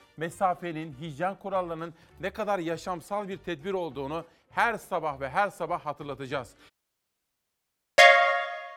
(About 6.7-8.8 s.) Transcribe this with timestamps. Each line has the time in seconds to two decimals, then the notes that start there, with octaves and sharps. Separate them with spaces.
7.98 C#5 D#5 F5 C#6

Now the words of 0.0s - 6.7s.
mesafenin, hijyen kurallarının ne kadar yaşamsal bir tedbir olduğunu her sabah ve her sabah hatırlatacağız.